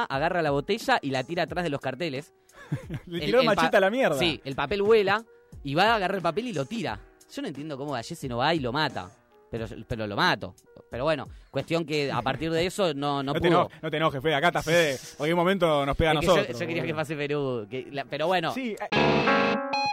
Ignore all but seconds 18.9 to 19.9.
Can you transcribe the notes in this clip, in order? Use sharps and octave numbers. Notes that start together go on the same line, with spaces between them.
D2 G#3 A#3 G#5
C4 C#4
G#5